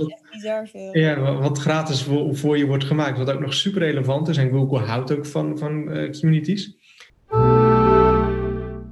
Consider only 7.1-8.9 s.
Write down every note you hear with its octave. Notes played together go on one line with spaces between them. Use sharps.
B1 A3 G4 A4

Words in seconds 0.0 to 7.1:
Wat, veel. Ja, wat gratis voor, voor, je wordt gemaakt. Wat ook nog super relevant is. En Google houdt ook van, van uh, communities.